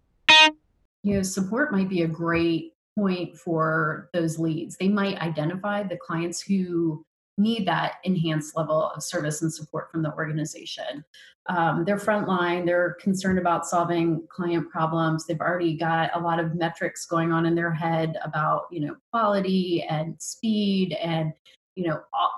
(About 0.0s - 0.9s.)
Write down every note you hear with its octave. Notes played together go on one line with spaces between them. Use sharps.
D#4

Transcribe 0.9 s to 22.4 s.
You know support might be a great point for those leads. They might identify the clients who need that enhanced level of service and support from the organization. Um, they're frontline, they're concerned about solving client problems. They've already got a lot of metrics going on in their head about, you know, quality and speed and, you know,